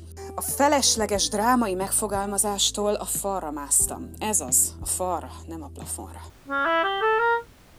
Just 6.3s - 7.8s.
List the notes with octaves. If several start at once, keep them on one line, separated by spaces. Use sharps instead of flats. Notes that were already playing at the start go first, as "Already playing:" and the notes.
C#4
E4
G4
A4
A#4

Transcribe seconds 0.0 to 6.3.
A felesleges drámai megfogalmazástól a falra másztam. Ez az, a falra, nem a plafonra.